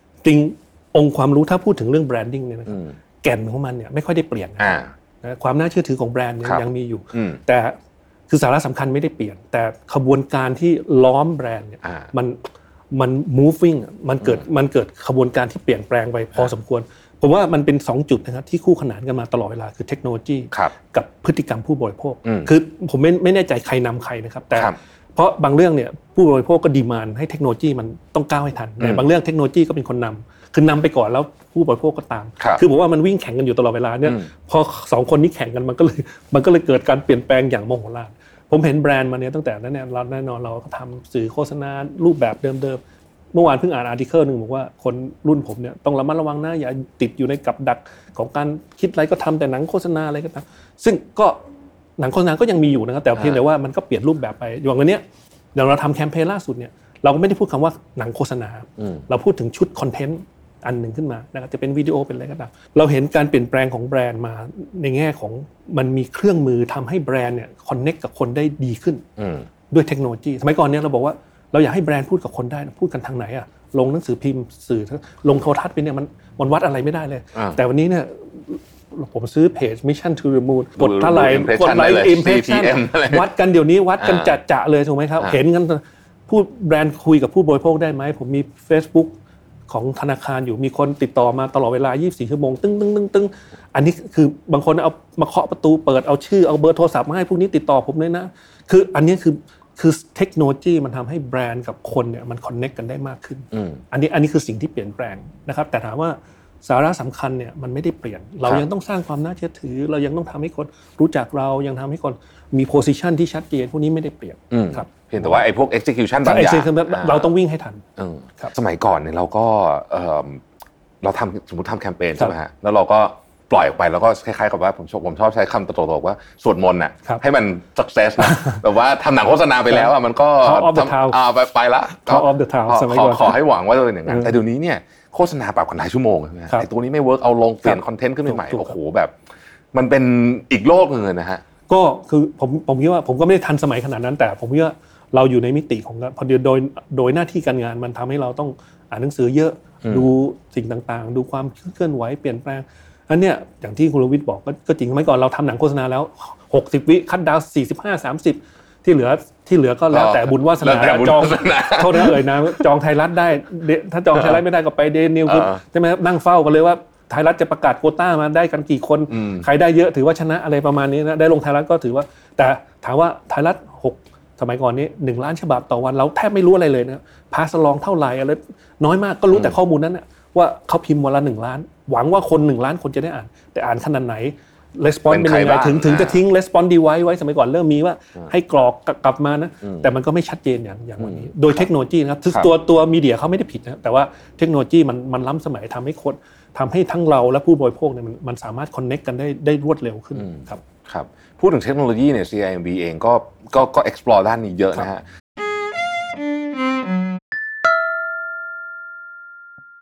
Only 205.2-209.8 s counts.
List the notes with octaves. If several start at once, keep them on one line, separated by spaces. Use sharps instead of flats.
G#4
F5
D4
C4
F#3
A6
E5 F6